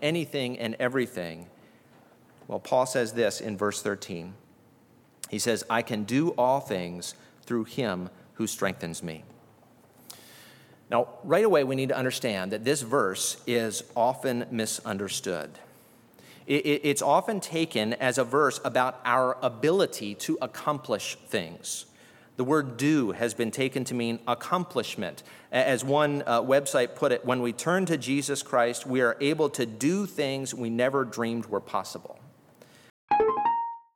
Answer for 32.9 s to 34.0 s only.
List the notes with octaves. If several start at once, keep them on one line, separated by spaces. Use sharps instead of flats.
G#5
A4
C6
G#5
A#5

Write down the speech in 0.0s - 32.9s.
anything and everything? Well, Paul says this in verse 13. He says, I can do all things through him who strengthens me. Now, right away, we need to understand that this verse is often misunderstood. It's often taken as a verse about our ability to accomplish things. The word do has been taken to mean accomplishment. As one uh, website put it, when we turn to Jesus Christ, we are able to do things we never dreamed were possible.